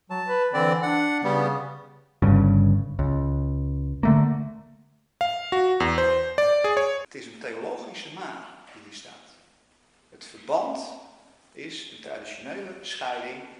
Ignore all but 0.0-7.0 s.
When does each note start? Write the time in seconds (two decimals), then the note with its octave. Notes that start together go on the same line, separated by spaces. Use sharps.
0.10 F#3 A5
0.27 B4
0.53 D3 E3 C4 D5
0.83 D4 F#5
1.24 C#3 G3 B3
2.22 G1 G2 C#3
2.99 C#2
4.03 D3 A3 A#3
5.21 F5
5.52 F#4
5.80 E2
5.98 C5
6.38 D5
6.64 G#4
6.77 C#5